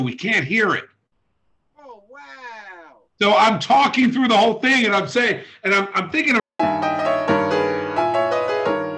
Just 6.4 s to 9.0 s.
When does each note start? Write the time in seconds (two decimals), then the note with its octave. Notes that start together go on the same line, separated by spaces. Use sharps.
6.59 G2 D#3 E5 G#5
6.82 D#5 G5
6.99 D#5
7.05 C#5 E5
7.28 G2 D#3 A#4 C#5
7.51 G#4 B4
7.96 A#2 E5 G#5
8.14 C#5 E5
8.31 B4 D#5
8.48 G#4 B4
8.65 G2 D#3 A#4 C#5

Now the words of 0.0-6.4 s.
We can't hear it. So I'm talking through the whole thing, and I'm saying, and I'm, I'm thinking to